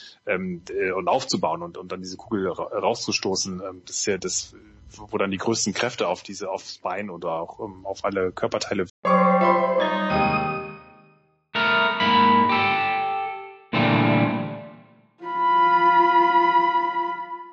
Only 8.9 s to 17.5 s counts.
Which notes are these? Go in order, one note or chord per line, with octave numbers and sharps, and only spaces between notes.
F#3 G3 C5 C#5 C#6 D6
F4 E5 B5 C6
G3 D#4 C5 C#5
D#2 C3 G#3 D#6
A3 B3 A#4
G#2 A#3 B5
G4 A4
A#2 D3 E3 F3 G3 A3
F4 B5